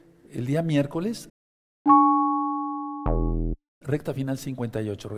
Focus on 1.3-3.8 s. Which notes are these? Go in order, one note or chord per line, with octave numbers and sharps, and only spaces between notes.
D4 G#5 C#6
E1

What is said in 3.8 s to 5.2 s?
recta final 58,